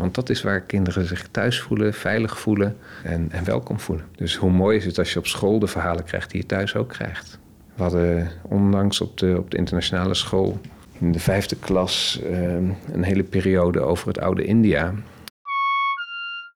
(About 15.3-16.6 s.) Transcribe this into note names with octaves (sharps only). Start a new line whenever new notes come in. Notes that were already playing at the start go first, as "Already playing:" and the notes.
C#6
F6